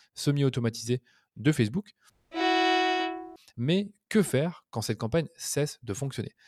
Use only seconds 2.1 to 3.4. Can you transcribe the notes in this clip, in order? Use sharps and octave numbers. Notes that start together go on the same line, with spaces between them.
E4 F#4